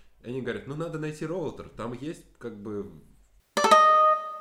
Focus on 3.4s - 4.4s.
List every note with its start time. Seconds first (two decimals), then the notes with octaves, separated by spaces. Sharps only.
3.57 D5
3.64 A4
3.71 D#5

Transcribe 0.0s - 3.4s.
и они говорят, ну надо найти роутер, там есть как бы